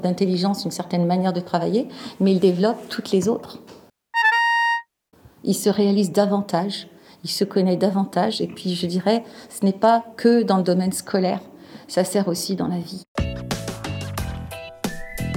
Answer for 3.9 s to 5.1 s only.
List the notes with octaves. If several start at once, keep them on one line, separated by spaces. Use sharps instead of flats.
A#5
A5
A#5